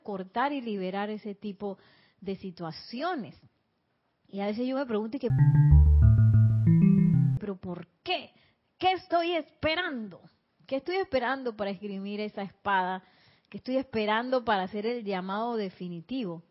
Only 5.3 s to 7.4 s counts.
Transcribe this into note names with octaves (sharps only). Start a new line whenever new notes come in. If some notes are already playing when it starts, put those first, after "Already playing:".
Already playing: C3
D3
D3
D2
D2
A2
A2
A2
A2
E3
G3
E3
C3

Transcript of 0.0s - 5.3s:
cortar y liberar ese tipo de situaciones. Y a veces yo me pregunto, que,